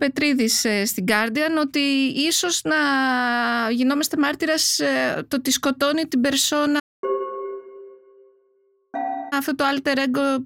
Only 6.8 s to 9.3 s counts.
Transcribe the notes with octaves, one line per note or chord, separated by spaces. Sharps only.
G4 C5
C#4 F5 A5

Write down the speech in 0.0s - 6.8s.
Πετρίδης ε, στην Guardian ότι ίσως να γινόμαστε μάρτυρας ε, το ότι σκοτώνει την περσόνα